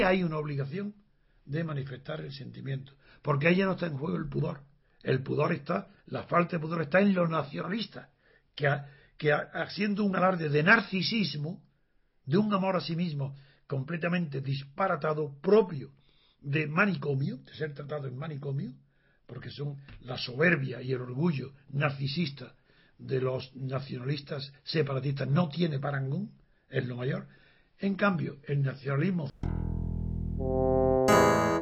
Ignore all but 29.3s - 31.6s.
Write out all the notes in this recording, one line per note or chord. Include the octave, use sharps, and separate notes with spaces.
E1
C3
E2 A2 G#3